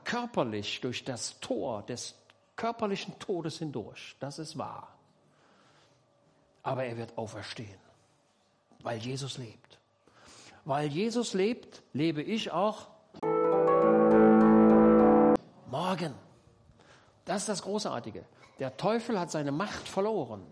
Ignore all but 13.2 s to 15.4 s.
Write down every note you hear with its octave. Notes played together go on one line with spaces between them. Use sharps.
E3 A4
B4
G3
C#5
A2
A2 A4
E3
G3
D3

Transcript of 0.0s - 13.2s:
körperlich durch das Tor des körperlichen Todes hindurch, das ist wahr, aber er wird auferstehen, weil Jesus lebt. Weil Jesus lebt, lebe ich auch